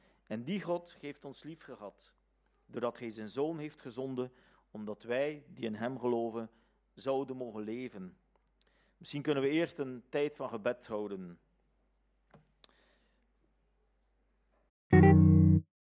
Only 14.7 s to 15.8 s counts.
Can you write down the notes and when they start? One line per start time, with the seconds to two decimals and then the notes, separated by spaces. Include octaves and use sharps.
14.93 F#2 D#3 F#4
15.03 G4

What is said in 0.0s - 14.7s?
En die God heeft ons lief gehad, doordat Hij zijn Zoon heeft gezonden, omdat wij, die in Hem geloven, zouden mogen leven. Misschien kunnen we eerst een tijd van gebed houden.